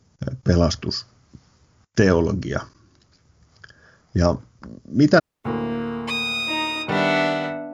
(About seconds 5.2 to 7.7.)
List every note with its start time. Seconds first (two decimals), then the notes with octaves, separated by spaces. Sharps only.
5.45 D2 A2 A#3
6.08 D#6
6.48 D#4 A#5
6.88 D#3 G3 B3 D4 E5 F#5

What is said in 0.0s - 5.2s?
pelastusteologia. Ja mitä